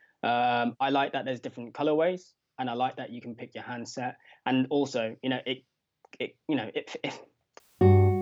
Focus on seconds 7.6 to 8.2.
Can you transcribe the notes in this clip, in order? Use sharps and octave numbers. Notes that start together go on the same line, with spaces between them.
G2 F#4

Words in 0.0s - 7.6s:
Um, I like that there's different colorways, and I like that you can pick your handset. And also, you know, it, it you know, if if,